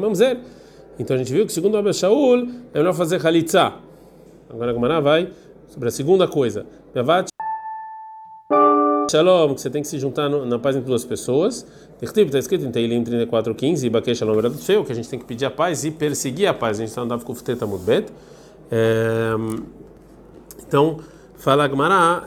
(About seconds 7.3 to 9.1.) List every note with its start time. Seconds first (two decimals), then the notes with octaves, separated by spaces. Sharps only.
7.40 A5
8.51 D4 G#4 D5 F#5 D6